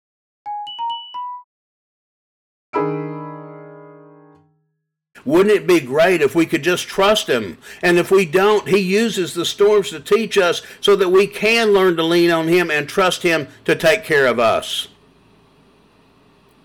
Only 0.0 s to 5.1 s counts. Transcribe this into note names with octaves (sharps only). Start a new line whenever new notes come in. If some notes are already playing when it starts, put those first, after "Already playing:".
G#5
F#7
A#5
F#7
B5
D#3 D4 G#4 B5 E6 D7